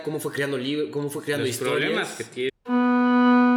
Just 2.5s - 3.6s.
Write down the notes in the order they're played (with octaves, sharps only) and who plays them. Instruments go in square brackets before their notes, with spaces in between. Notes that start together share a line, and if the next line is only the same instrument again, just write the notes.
[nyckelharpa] B3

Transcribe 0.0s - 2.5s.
¿Cómo fue creando libros? ¿Cómo fue creando Los historias? problemas que tiene.